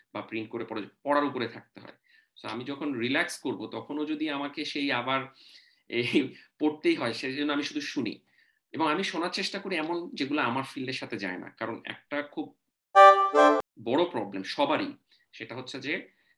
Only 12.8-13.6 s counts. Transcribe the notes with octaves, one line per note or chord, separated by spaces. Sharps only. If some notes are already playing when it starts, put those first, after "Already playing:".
G4 D5 G5
D4 A4 C5 E5 G5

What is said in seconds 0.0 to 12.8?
বা প্রিন্ট করে পড়ো পড়ার উপরে থাকতে হয়। তো আমি যখন রিল্যাক্স করব তখনও যদি আমাকে সেই আবার এই পড়তেই হয় সেই জন্য আমি শুধু শুনি। এবং আমি শোনার চেষ্টা করি এমন যেগুলো আমার ফিল্ডের সাথে যায় না। কারণ একটা খুব